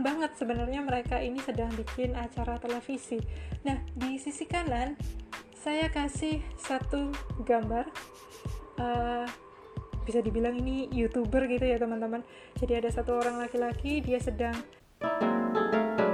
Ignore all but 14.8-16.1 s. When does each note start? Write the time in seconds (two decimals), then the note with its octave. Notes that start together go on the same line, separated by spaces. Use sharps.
15.01 D#4 E4 D5
15.21 F#3 G#3 A#3 C4
15.55 G2 G#4 A4
15.72 A3 A#4 F5
15.98 F#3 G#3 D4 B4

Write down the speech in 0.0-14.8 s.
banget sebenarnya mereka ini sedang bikin acara televisi. Nah di sisi kanan saya kasih satu gambar. Uh, bisa dibilang ini youtuber gitu ya teman-teman jadi ada satu orang laki-laki dia sedang